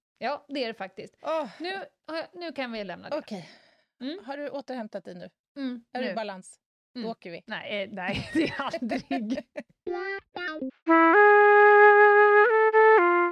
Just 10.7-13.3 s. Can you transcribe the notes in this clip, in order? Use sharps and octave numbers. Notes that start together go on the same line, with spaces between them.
E4
G#4
B4
A4
A4
F4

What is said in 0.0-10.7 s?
Ja, det är det faktiskt. Åh, Nu, jag- nu kan vi lämna det. Okej. Mm. Har du återhämtat dig nu? Mm, Är du nu. i balans? Då Mm. åker vi. Nej, eh, nej, det är aldrig.